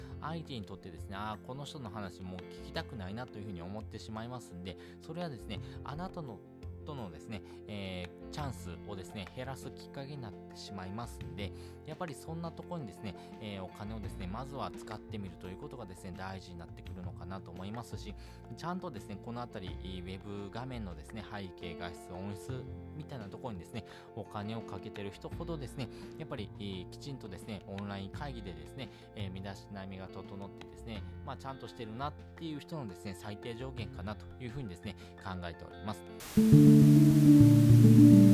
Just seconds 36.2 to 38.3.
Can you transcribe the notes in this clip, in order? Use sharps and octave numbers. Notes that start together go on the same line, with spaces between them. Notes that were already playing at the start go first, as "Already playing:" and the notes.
A3
D3
A3
D3
D#4
D3
D4
A#2
A3
A#2
A3
D4
G3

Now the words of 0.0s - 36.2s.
相手にとってですねああこの人の話もう聞きたくないなというふうに思ってしまいますんでそれはですねあなたのとのですね、えー、チャンスをですね、減らすきっかけになってしまいますんで、やっぱりそんなところにですね、えー、お金をですね、まずは使ってみるということがですね、大事になってくるのかなと思いますし、ちゃんとですね、このあたり、ウェブ画面のですね、背景、画質、音質みたいなところにですね、お金をかけてる人ほどですね、やっぱり、えー、きちんとですね、オンライン会議でですね、え、身だしなみが整ってですね、まあ、ちゃんとしてるなっていう人のですね、最低上限かなというふうにですね、考えております。